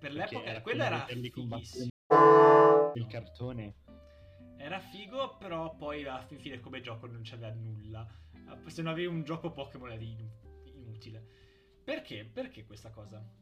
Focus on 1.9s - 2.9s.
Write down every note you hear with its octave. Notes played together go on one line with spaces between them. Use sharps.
D3 E3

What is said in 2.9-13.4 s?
nel cartone. Era figo, però poi alla fin fine come gioco non c'aveva nulla. Eh, Se non avevi un gioco Pokémon inu- inutile. Perché? Perché questa cosa?